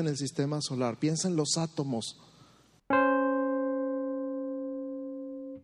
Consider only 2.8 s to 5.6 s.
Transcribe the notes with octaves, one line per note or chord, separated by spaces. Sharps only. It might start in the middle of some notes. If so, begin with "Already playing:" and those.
C#4 C5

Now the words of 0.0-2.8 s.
en el sistema solar, piensa en los átomos,